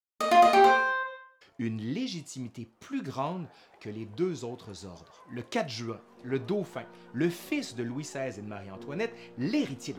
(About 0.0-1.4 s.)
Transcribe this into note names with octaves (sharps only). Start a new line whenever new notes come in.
D#5
F4
D#5
G4
C5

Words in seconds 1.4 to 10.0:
une légitimité plus grande que les deux autres ordres. Le 4 juin, le dauphin, le fils de Louis XVI et de Marie-Antoinette, l'héritier de